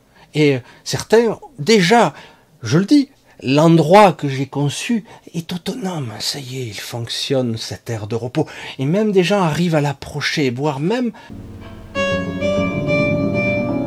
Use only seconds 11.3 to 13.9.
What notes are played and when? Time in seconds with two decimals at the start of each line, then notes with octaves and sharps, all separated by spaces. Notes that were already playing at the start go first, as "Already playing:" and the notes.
Already playing: F#2 A2
11.96 G2 C#5
12.11 F#2
12.26 F#2
12.41 G2 D5
12.57 F#2 A2
12.72 D3 F#3
12.87 C#3 E3 D5
12.99 A2 C#3
13.11 F#2 A2
13.22 G2
13.34 G2 B2 D5
13.56 B3 D4
13.69 C#4 E4